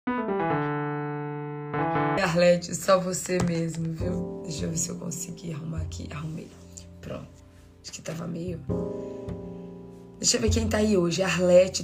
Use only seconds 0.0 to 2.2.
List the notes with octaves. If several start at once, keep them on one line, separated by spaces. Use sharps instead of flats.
B3
A3
G3
E3
D3
D3
E3
D3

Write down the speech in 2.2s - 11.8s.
Arlete, só você mesmo, viu? Deixa eu ver se eu consegui arrumar aqui. Arrumei. Pronto. Acho que tava meio. Deixa eu ver quem tá aí hoje. Arlete,